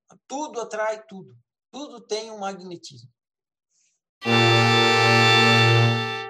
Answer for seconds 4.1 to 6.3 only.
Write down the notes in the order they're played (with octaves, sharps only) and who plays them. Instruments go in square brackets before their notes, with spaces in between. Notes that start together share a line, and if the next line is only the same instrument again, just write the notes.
[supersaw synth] A#2 [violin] G4 A4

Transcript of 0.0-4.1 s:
Tudo atrai tudo. Tudo tem um magnetismo.